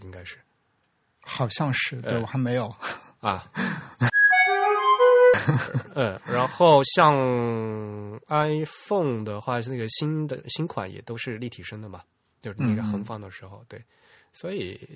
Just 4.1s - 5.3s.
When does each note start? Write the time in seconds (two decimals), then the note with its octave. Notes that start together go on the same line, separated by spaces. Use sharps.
4.13 G#6
4.32 F#5
4.47 G4
4.61 G#4
4.77 C6
4.99 B4
5.13 B4